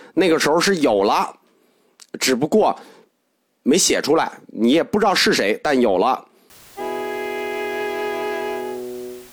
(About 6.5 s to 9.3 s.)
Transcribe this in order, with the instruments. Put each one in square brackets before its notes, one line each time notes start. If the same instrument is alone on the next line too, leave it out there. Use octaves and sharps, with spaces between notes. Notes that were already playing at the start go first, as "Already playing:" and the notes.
[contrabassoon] B2 [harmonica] E4 G#4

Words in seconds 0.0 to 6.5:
那个时候是有了，只不过没写出来，你也不知道是谁，但有了。